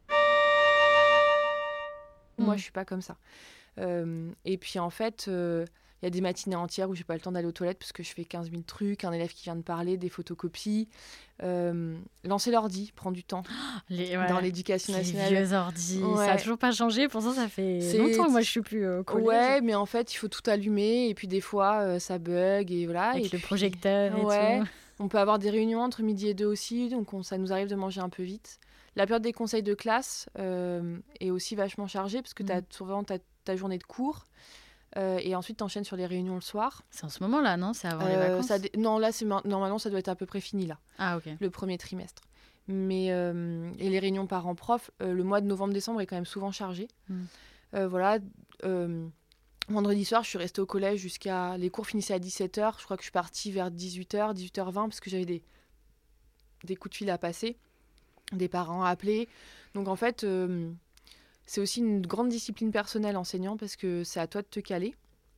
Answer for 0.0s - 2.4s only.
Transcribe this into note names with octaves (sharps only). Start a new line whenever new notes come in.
D5 A#5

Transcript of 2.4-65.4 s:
Moi, mm. je suis pas comme ça. et puis, en fait, il y a des matinées entières où j'ai pas le temps d'aller aux toilettes parce que je fais 15 000 trucs, un élève qui vient de parler, des photocopies. Euh, lancer l'ordi prend du temps dans l'éducation nationale. Les vieux ordi, ça a toujours pas changé. Pour ça, ça fait longtemps moi je suis plus au collège. Ouais, mais en fait, il faut tout allumer et puis des fois, euh, ça bug et voilà. Avec le projecteur et ouais. On peut avoir des réunions entre midi et deux aussi, donc ça nous arrive de manger un peu vite. La période des conseils de classe euh, est aussi vachement chargée parce que tu as mm. souvent ta, ta journée de cours. Euh, et ensuite, tu enchaînes sur les réunions le soir. C'est en ce moment-là, non? C'est avant les euh, vacances? Non, là, normalement, ça doit être à peu près fini, là. Ah, ok. Le premier trimestre. Mais, et les réunions parents-prof, le mois de novembre-décembre est quand même souvent chargé. Hmm. voilà. Vendredi soir, je suis restée au collège jusqu'à. Les cours finissaient à 17h. Je crois que je suis partie vers 18h, 18h20, parce que j'avais des, des coups de fil à passer, des parents à appeler. Donc, en fait c'est aussi une grande discipline personnelle enseignant parce que c'est à toi de te caler.